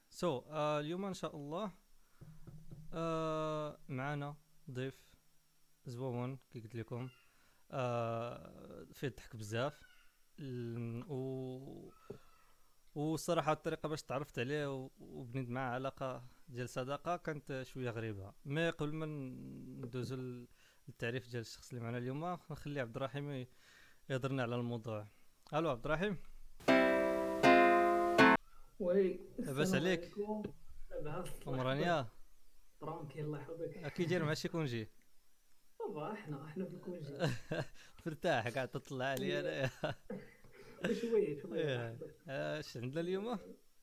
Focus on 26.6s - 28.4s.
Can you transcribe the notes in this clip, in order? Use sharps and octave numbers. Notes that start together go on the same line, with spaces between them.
G3 C4 E4
G#3 C4 F4
F#3 A3 C4 E4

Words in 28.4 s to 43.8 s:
oui لاباس عليك؟ لاباس. امرانيا tranquille الله يحفظك كي داير مع شي congé؟ ça va إحنا إحنا في ال congé. مرتاح قاعد تطلع عليا انايا شوية شوية اش عندنا اليوم؟